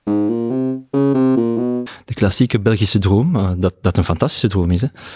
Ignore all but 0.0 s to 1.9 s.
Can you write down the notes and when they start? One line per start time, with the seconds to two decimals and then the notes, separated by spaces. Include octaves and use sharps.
0.07 G#2
0.29 A#2
0.50 C3
0.93 C#3
1.14 C3
1.36 A#2
1.58 B2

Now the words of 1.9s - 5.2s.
de klassieke Belgische droom, uh, dat, dat een fantastische droom is, hè.